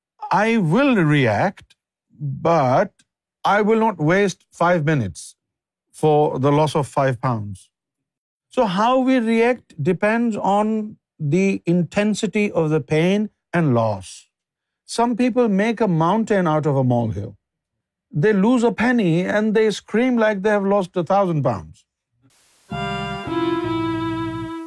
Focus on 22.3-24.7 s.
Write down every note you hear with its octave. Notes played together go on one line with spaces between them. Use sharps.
C2 D#3 G3 G#3 F5
F1 A#2 C#4 E4 F4
A#1 G#2 C3 E4